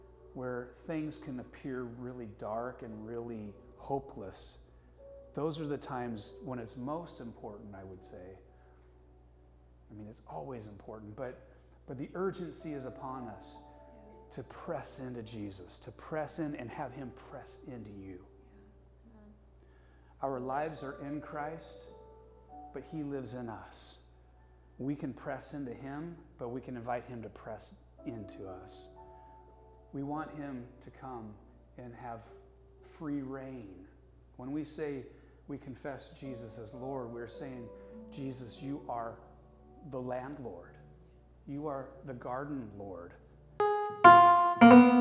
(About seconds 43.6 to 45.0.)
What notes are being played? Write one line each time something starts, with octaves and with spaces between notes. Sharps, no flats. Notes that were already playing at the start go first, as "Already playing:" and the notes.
Already playing: G#4
F4
A#3
B3